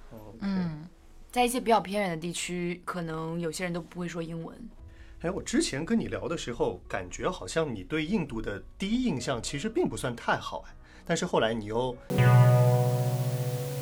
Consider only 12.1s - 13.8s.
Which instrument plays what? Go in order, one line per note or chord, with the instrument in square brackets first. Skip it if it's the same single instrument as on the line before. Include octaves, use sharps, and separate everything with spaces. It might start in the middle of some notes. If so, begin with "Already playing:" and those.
Already playing: [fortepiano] C#3 F#3 B3
[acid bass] B2